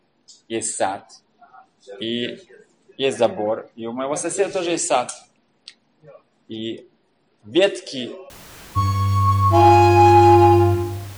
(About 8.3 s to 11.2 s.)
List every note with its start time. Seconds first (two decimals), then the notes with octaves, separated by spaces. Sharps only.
8.76 G2 C#6
9.53 F4 G#5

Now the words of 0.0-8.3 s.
есть сад, и есть забор, и у моего соседа тоже есть сад. И ветки